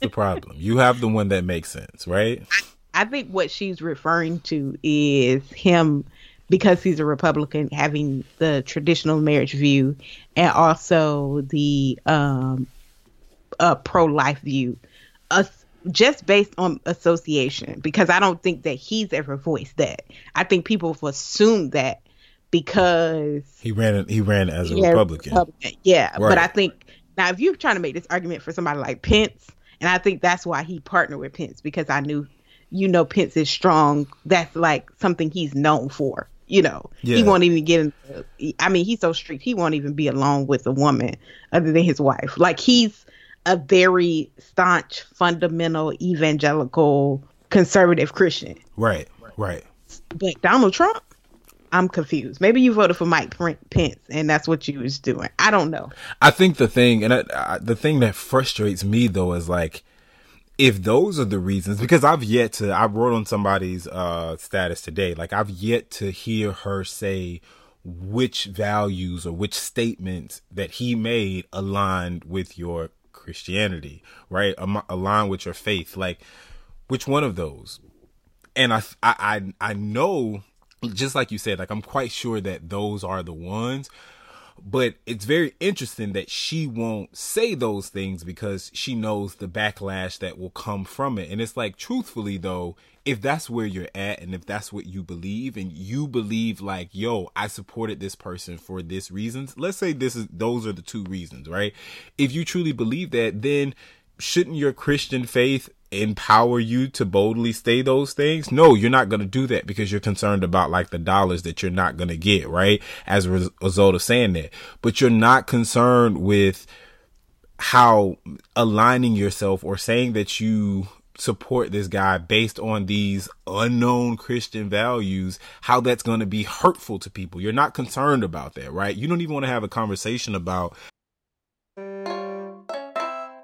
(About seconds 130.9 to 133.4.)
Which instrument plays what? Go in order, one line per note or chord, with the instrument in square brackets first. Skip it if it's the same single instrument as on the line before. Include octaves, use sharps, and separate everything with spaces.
[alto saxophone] G3
[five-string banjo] F4 C#5
C#4 E5
[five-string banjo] C4 E4 [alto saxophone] E5